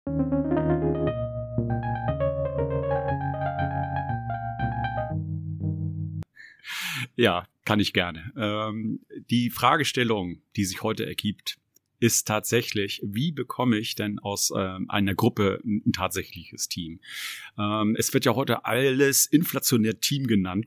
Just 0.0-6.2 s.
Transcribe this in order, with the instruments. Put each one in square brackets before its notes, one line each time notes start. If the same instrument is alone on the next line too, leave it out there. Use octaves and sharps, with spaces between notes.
[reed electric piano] D#2 D#3 C#4
C4
C#4
D#4
F4
D#2 D#3 D#4
F4
G#4
D#5
C2 A#2 D#5
C2 A#2
G5
G#5
G5
D#2 C#3 D#5
C#5
C5
D#2 C#3 A#4
C5
C#5
G#5
G5
F2 C#3 G#5
G5
D#5
G5
F5
F2 C#3 G5
G#5
G5
G#5
C2 A#2 G5
F5
G5
C2 A#2 G5
G#5
G5
D#5
G2 D#3
G2 D#3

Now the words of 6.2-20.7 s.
ja, kann ich gerne. Ähm, die Fragestellung, die sich heute ergibt, ist tatsächlich, wie bekomme ich denn aus ähm, einer Gruppe ein, tatsächliches Team? Ähm, es wird ja heute alles inflationär Team genannt,